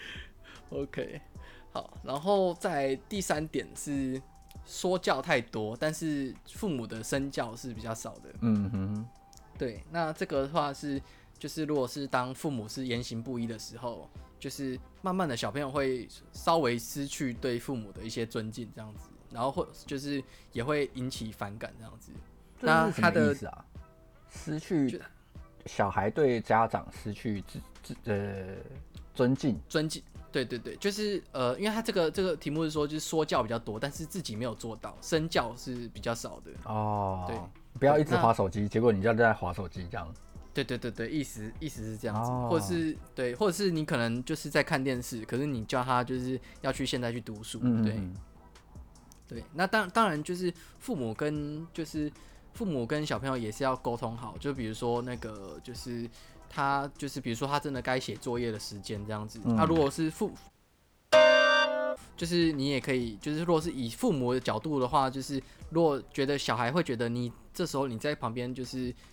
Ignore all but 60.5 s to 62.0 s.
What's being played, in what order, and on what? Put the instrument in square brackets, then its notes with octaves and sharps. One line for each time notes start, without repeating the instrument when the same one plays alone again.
[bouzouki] C4 D4 D#5 [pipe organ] A#5 D6 G6